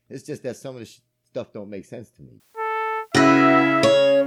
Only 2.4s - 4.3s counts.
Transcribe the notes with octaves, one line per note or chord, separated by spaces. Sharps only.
A4
C#3 E4 F#4 B4 E5 A#6
C#5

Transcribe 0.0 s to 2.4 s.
It's just that some of the sh- stuff don't make sense to me.